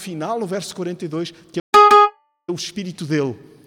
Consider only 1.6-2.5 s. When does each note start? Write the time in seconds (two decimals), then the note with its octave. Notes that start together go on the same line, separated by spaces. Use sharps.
1.74 G#4
1.91 G#4